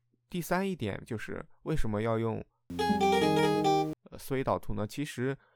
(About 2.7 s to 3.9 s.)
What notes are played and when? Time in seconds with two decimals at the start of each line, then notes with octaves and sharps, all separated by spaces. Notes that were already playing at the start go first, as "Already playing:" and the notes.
Already playing: F2
2.79 G#4
2.89 G3
3.01 G4
3.12 A#4
3.21 D#3 G#4
3.37 A#4
3.43 G#4
3.54 D#3
3.65 G4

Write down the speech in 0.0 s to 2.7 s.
第三一点就是为什么要用